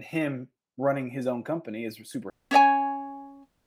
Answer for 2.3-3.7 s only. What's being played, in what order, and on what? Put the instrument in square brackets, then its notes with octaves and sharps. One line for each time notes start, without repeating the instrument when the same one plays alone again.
[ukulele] C#4 C#5 D5 G#5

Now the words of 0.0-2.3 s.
him running his own company is super